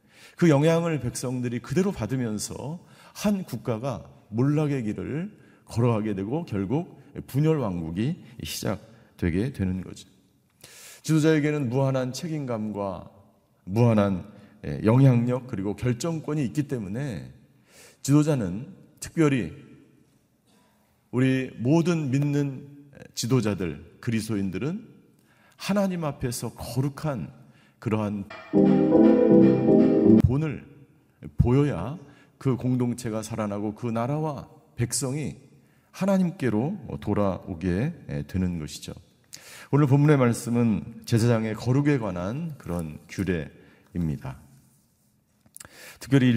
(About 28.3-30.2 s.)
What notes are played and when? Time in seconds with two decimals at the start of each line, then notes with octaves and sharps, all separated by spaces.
28.53 D#3 G3 C4
28.92 A3 C4 E4 B4
29.30 C3 E3 G3
29.67 E3 A3 C4 D#4 G4
30.05 A2 G3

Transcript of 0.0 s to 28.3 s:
그 영향을 백성들이 그대로 받으면서 한 국가가 몰락의 길을 걸어가게 되고, 결국 분열 왕국이 시작되게 되는 거죠. 지도자에게는 무한한 책임감과 무한한 영향력 그리고 결정권이 있기 때문에 지도자는 특별히 우리 모든 믿는 지도자들, 그리스도인들은 하나님 앞에서 거룩한 그러한